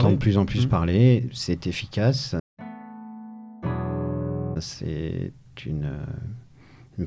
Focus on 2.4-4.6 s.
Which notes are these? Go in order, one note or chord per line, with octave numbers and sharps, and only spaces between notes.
A3 B3
E2 B2 F#3 D4 G#4 B5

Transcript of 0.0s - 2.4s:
entend de plus en plus mmh. parler, c'est efficace,